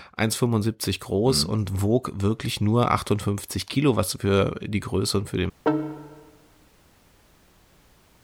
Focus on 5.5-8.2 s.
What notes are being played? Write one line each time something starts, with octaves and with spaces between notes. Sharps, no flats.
D3 D#4 A4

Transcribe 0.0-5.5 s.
1,75 groß und wog wirklich nur 58 Kilo, was für die Größe und für den